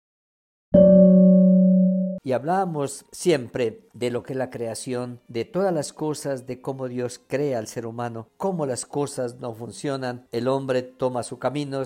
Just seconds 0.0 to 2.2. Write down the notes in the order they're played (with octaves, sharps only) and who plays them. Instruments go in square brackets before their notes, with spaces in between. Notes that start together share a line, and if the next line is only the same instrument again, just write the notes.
[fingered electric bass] F#3 [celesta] C#5 D5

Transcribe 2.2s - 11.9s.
Y hablábamos siempre de lo que es la creación, de todas las cosas, de cómo Dios crea al ser humano, cómo las cosas no funcionan, el hombre toma su camino,